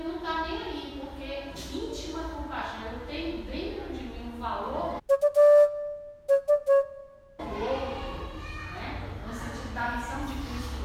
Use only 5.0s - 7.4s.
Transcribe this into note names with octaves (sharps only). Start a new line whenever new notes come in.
C#5
D5
D5
C#5
D5
C#5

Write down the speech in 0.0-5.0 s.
não está nem aí, porque íntima compaixão, eu tenho dentro de mim um valor